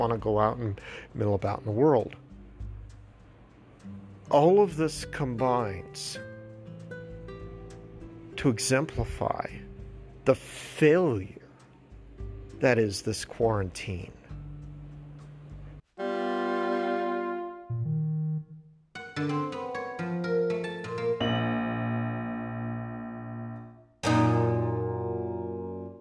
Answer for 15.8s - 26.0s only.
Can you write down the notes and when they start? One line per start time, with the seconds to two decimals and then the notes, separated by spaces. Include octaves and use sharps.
15.99 G3 B3 F4
17.70 A#2
17.85 D#3
18.95 F#5
19.16 D3
19.29 C4
19.52 B3
19.75 C#5
19.99 F3
20.24 A#4
20.50 A3
20.64 A5
20.84 A#2
20.98 A#3
21.20 A#1 F#7
24.03 F#2 A#2 D#4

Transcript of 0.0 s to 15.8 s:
want to go out and middle about in the world. All of this combines to exemplify the failure that is this quarantine.